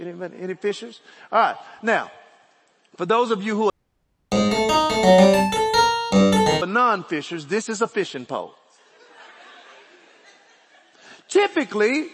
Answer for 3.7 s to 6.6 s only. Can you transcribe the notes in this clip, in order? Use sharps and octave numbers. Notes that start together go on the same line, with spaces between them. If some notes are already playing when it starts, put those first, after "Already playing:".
G#2
A3
D#4
A3
F#3
G3
A5
A4
A#4
G2
A4
D#3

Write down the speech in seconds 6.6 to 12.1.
are non-fishers, this is a fishing pole. Typically,